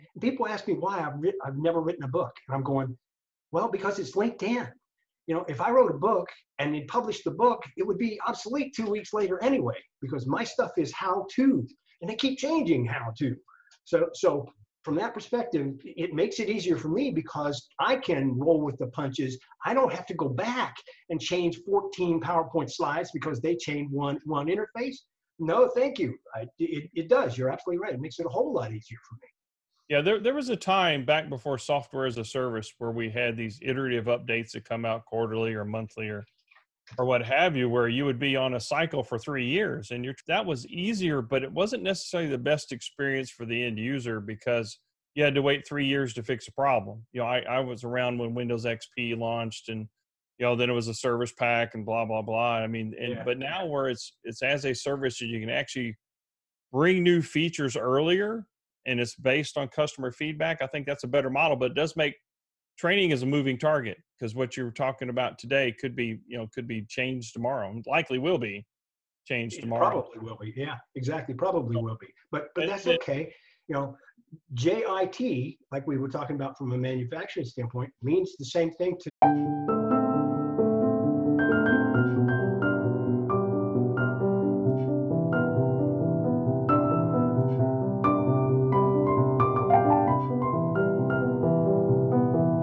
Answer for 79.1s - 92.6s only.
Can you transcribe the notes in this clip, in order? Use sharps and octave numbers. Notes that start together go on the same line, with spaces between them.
D3 G5
D3
A3 E6
C4 E6
D3
D3
A3
C4
D3
D3
G6
A3 F6
G6
C4
B2 F6
B2
G6
G3
D4 F6
B2
B2
G3 D6
D4
B2
B2 F6
G3
D4
C3
D4
E3
B3 F6
C3
D4
E3
B3
C3
D4 E6
E3
B3
C3
C3
G3
D4 D6
C3
C3
G3 B5
D4
C6
C3
C3 D6
D6
G3
F5
G5
D4
A5
C3 B5
B3
C6
E3
G3 F6
C3
F6
B3
E3
G3
C3
B3
E3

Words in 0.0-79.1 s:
And people ask me why I've, writ- I've never written a book. And I'm going, well, because it's LinkedIn. You know, if I wrote a book and they published the book, it would be obsolete two weeks later anyway, because my stuff is how to, and they keep changing how to. So, so from that perspective, it makes it easier for me because I can roll with the punches. I don't have to go back and change 14 PowerPoint slides because they changed one one interface. No, thank you. I, it, it does. You're absolutely right. It makes it a whole lot easier for me. Yeah, there, there was a time back before software as a service where we had these iterative updates that come out quarterly or monthly or or what have you, where you would be on a cycle for three years, and you're, that was easier, but it wasn't necessarily the best experience for the end user because you had to wait three years to fix a problem. You know, I, I was around when Windows XP launched, and you know then it was a service pack and blah blah blah i mean and yeah. but now where it's it's as a service you can actually bring new features earlier and it's based on customer feedback i think that's a better model but it does make training as a moving target because what you're talking about today could be you know could be changed tomorrow and likely will be changed tomorrow probably will be yeah exactly probably will be but but that's okay you know JIT, like we were talking about from a manufacturing standpoint, means the same thing to